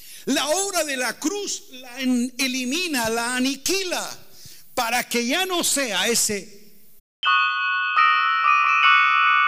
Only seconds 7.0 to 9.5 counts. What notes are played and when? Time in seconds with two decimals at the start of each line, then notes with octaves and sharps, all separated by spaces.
7.23 C#6 D#6 F#6 E7 F#7 G7
7.97 D#6 E6 A#6 D7 E7
8.44 D6 D#6 D#7
8.64 C#6 D7 E7
8.83 C#6 D6 E6 F#6 C#7 F#7
9.27 C#7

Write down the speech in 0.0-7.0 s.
la obra de la cruz la elimina, la aniquila, para que ya no sea ese